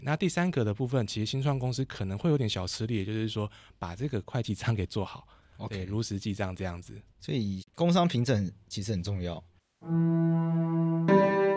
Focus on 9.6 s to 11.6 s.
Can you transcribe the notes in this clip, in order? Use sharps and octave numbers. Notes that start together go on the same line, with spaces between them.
E3
G3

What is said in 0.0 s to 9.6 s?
那第三个的部分，其实新创公司可能会有点小吃力，也就是说把这个会计账给做好。OK，如实记账这样子，所以工商凭证其实很重要。